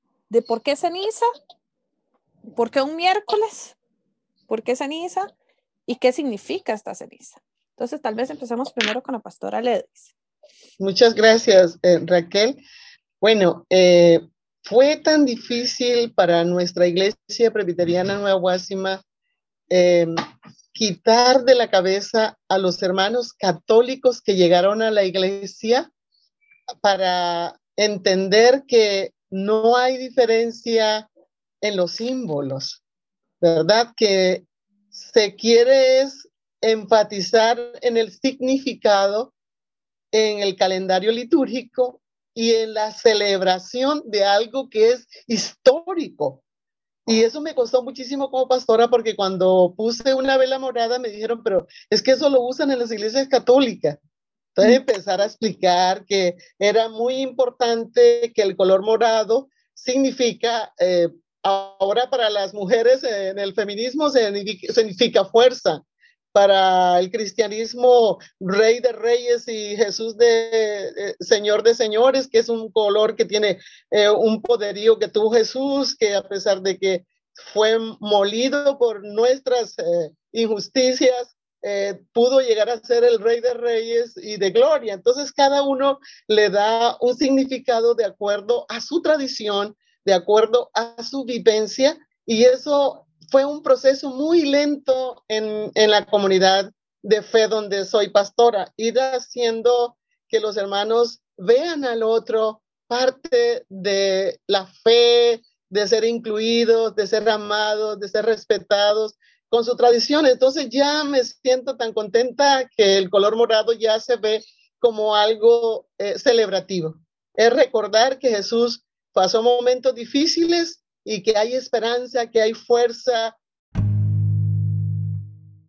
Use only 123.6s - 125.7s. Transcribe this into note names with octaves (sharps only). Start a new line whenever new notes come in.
G#2 D#3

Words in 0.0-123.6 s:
de por qué ceniza, por qué un miércoles, por qué ceniza y qué significa esta ceniza. Entonces, tal vez empecemos primero con la pastora Ledis. Muchas gracias, eh, Raquel. Bueno, eh, fue tan difícil para nuestra iglesia presbiteriana Nueva Guásima eh, quitar de la cabeza a los hermanos católicos que llegaron a la iglesia para entender que no hay diferencia en los símbolos. ¿Verdad? Que se quiere es enfatizar en el significado, en el calendario litúrgico y en la celebración de algo que es histórico. Y eso me costó muchísimo como pastora porque cuando puse una vela morada me dijeron, pero es que eso lo usan en las iglesias católicas. Entonces empezar a explicar que era muy importante que el color morado significa, eh, ahora para las mujeres en el feminismo significa fuerza, para el cristianismo, Rey de Reyes y Jesús de Señor de Señores, que es un color que tiene eh, un poderío que tuvo Jesús, que a pesar de que fue molido por nuestras eh, injusticias, eh, pudo llegar a ser el Rey de Reyes y de Gloria. Entonces cada uno le da un significado de acuerdo a su tradición, de acuerdo a su vivencia, y eso fue un proceso muy lento en, en la comunidad de fe donde soy pastora, ir haciendo que los hermanos vean al otro parte de la fe, de ser incluidos, de ser amados, de ser respetados con su tradición. Entonces ya me siento tan contenta que el color morado ya se ve como algo eh, celebrativo. Es recordar que Jesús pasó momentos difíciles y que hay esperanza, que hay fuerza,